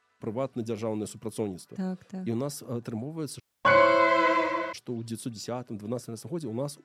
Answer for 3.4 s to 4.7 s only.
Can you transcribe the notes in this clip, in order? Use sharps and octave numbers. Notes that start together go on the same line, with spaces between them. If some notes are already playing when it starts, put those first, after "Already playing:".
E4 C5 C#5 F#6 C#7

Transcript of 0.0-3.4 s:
прыватна-дзяржаўнае супрацоўніцтва так, так. і у нас атрымоўваецца